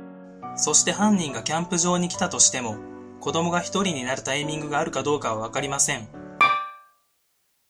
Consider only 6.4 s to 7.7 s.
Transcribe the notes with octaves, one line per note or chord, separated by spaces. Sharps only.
D6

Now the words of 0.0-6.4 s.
そして犯人がキャンプ場に来たとしても、子供が一人になるタイミングがあるかどうかはわかりません。